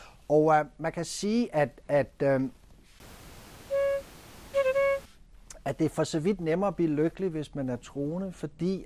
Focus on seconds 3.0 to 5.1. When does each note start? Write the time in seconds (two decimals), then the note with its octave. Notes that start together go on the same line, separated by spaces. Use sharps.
3.71 C#5
4.55 C#5
4.64 C5
4.74 C#5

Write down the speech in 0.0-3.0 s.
Og uh, man kan sige, at, at, uh,